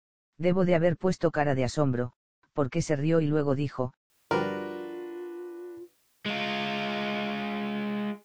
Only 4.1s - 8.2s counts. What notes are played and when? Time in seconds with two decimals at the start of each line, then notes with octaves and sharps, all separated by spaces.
4.31 G1 F3 G3 D4 F4 F#4 A#4 B4
6.26 G#3 F4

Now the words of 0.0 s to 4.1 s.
Debo de haber puesto cara de asombro, porque se rió y luego dijo,